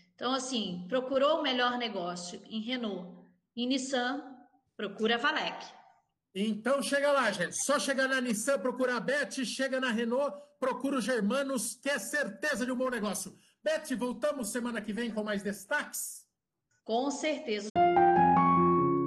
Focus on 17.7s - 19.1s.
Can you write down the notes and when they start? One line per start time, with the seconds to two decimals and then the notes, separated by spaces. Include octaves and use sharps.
17.75 F3 F5
17.96 F3 G5
18.16 F2 G#5
18.36 F2 C#6
18.57 F3
18.78 C#3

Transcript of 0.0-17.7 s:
Então, assim, procurou o melhor negócio em Renault. Em Nissan, procura a Valec. Então chega lá, gente. Só chegar na Nissan, procura a Beth, chega na Renault, procura os Germanos, que é certeza de um bom negócio. Beth, voltamos semana que vem com mais destaques? Com certeza.